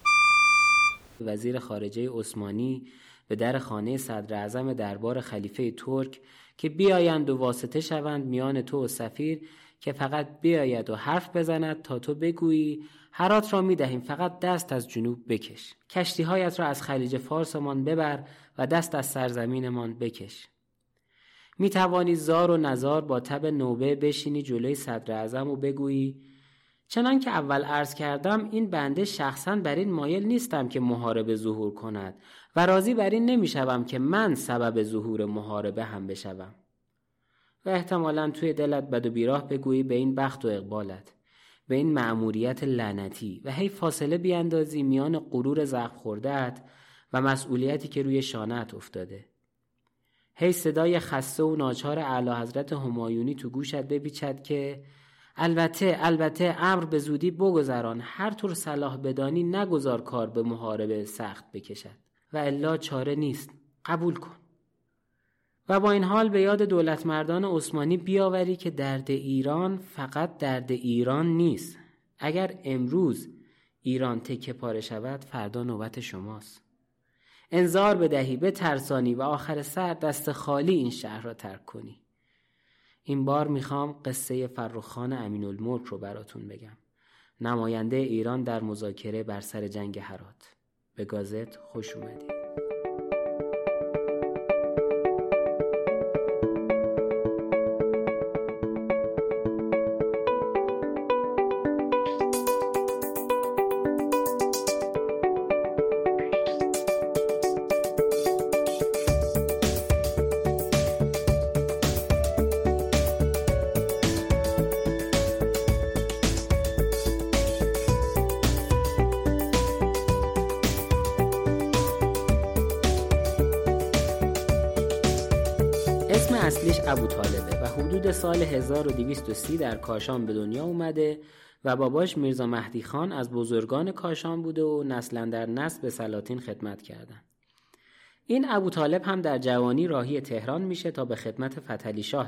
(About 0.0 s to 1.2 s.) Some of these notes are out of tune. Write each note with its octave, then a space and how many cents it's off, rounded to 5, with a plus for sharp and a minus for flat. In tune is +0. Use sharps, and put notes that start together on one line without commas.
D6 +20